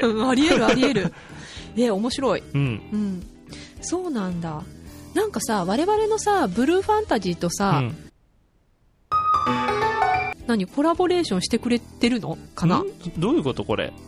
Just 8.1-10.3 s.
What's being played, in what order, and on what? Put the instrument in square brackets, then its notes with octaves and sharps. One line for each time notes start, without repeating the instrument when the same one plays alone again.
[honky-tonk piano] D#6
D6
B2
G#4
A4
F#5
D7